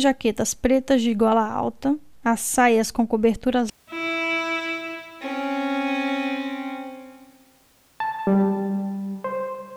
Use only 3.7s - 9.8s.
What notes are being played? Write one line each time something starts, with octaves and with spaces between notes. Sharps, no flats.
E4
C4 C#4
A5
G3
C5